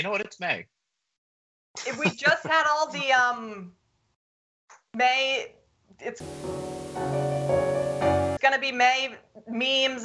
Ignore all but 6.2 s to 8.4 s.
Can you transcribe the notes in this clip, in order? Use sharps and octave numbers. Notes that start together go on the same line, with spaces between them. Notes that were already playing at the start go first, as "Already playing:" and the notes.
Already playing: E2 D3 F#3
E2 D3 F#3
E2 C#3 F#3 F#5 A5
D5 F#5
D5
E2 C#3 F#3 C#5
D5
F#2 E3 D5 F#5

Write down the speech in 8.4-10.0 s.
gonna be May memes,